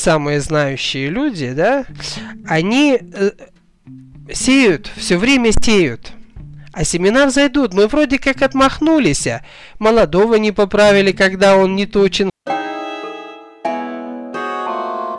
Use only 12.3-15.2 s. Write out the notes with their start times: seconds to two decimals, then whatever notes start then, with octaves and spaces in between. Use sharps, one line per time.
12.47 D#4 E4 G#4 C#5 E5 G5
13.03 A4
13.65 G#3 B3 E4 C#5 E5 G#5
14.34 F#4 G#4 C5 C#5 D#5
14.66 A3 A#3 F4 A5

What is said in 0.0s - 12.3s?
самые знающие люди, да, они э, сеют, все время сеют. А семена взойдут. Мы вроде как отмахнулись. А молодого не поправили, когда он не точен